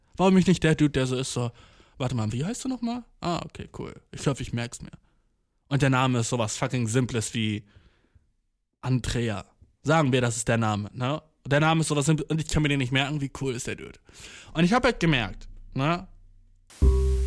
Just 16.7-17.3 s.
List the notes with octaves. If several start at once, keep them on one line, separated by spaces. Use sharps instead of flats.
C2